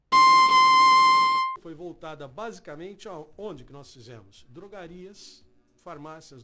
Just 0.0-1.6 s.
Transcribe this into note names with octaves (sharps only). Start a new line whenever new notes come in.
C6
C6